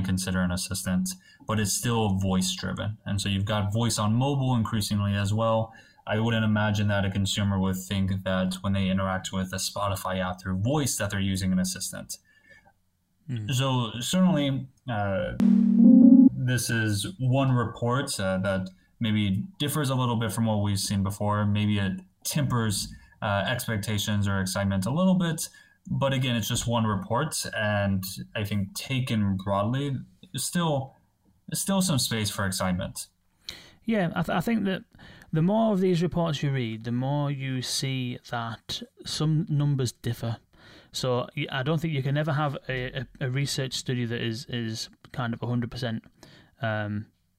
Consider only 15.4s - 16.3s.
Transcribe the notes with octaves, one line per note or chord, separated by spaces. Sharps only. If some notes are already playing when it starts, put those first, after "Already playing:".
Already playing: G3 A#3
A#3
G#3 C4
A#3 C#4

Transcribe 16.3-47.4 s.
this is one report uh, that maybe differs a little bit from what we've seen before. Maybe it tempers uh, expectations or excitement a little bit, but again, it's just one report, and I think taken broadly, still, still some space for excitement. Yeah, I, th- I, think that the more of these reports you read, the more you see that some numbers differ. So I don't think you can ever have a, a, research study that is is kind of 100% um,